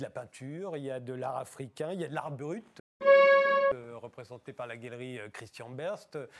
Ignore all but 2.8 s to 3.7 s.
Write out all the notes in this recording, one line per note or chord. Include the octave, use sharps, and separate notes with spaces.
C#5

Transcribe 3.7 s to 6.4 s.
euh, représenté par la galerie euh, Christian Berst.